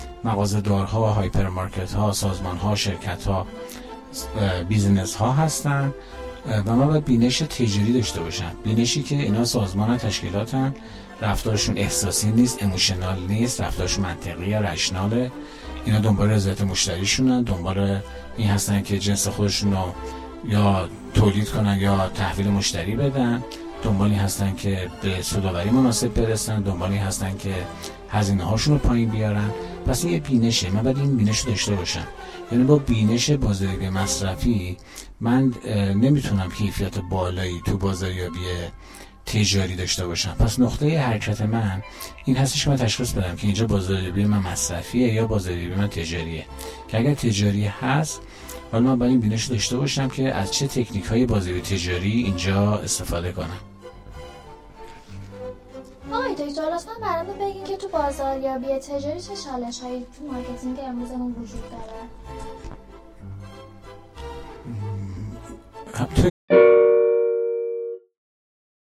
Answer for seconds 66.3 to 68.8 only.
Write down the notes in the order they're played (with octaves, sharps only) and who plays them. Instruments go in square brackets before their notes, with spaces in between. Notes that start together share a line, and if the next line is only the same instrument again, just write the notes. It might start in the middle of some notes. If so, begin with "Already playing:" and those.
[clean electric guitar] F#4 A#4 D5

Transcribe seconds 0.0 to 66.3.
مغازه دارها هایپرمارکت ها سازمان ها شرکت ها business ها هستن و من باید بینش تجاری داشته باشم. بینشی که اینا سازمان تشکیلاتن رفتارشون احساسی نیست اموشنال نیست رفتارشون منطقی یا رشناله. اینا دنبال رضایت مشتریشونن دنبال این هستن که جنس خودشون رو یا تولید کنن یا تحویل مشتری بدن دنبالی هستن که به سوداوری مناسب برسن دنبالی هستن که هزینه هاشون رو پایین بیارن. پس یه بینشه. من باید این بینش داشته باشم. یعنی با بینش بازاریابی مصرفی من نمی‌تونم کیفیت بالایی تو بازاریابی تجاری داشته باشم. پس نقطه حرکت من این هستش که من تشخیص بدم که اینجا بازاریابی من مصرفیه یا بازاریابی من تجاریه. که اگر تجاری هست حالا من باید این بینش داشته باشم که از چه تکنیک های بازاریابی تجاری اینجا استفاده کنم. آقای دکتر لطفا برامون بگین که تو بازاریابی تجاری چه چالش هایی تو marketing امروزمون وجود داره؟ همونطور